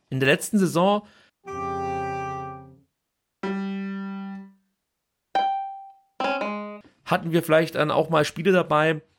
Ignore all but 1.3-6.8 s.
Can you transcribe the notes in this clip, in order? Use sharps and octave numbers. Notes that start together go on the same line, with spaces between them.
F2 C#3 G4
G3
G5
C4 C#4
G#3